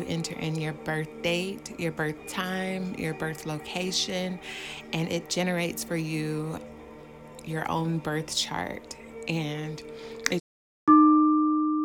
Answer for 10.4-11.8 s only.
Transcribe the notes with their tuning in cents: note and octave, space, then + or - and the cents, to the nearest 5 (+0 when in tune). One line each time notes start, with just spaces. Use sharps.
D#4 -25 D6 +15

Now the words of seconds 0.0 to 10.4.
enter in your birth date, your birth time, your birth location, and it generates for you your own birth chart. And it